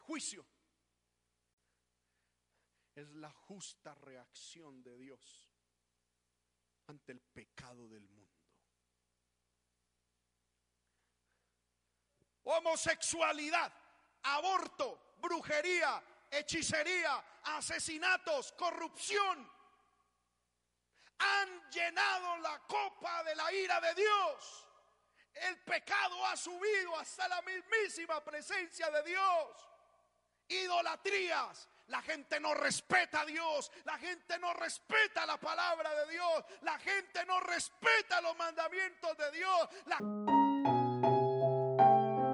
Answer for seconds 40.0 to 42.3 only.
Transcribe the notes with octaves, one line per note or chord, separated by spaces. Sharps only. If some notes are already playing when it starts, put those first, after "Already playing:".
Already playing: G#3
C#4 A#5
B2 G#5
C3 G#5
C3
A3 G5
C4